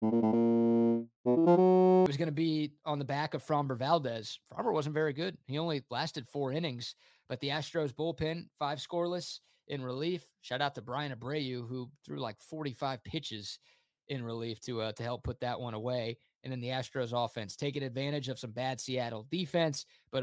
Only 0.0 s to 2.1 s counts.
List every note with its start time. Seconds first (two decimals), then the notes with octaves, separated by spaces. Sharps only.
0.02 A2
0.12 A#2
0.22 A2
0.32 A#2
1.26 B2
1.36 E3
1.46 F3
1.57 F#3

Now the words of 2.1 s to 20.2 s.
was going to be on the back of Framber Valdez. Framber wasn't very good. He only lasted four innings, but the Astros bullpen, five scoreless in relief. Shout out to Bryan Abreu, who threw like 45 pitches in relief to uh, to help put that one away. And then the Astros offense taking advantage of some bad Seattle defense, but